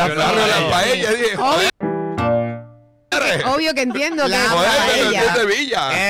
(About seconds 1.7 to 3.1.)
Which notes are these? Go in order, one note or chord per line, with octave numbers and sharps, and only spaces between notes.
E3 G3
A#2 D4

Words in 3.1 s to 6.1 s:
Obvio que entiendo que es Villa.